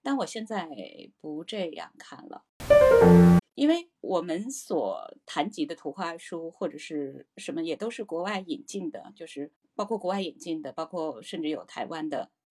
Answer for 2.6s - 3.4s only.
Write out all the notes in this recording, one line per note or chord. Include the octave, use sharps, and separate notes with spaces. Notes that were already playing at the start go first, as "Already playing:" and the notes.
D5
C5
A#4
F2 A4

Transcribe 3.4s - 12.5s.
因为我们所谈及的图画书或者是什么，也都是国外引进的，就是包括国外引进的，包括甚至有台湾的。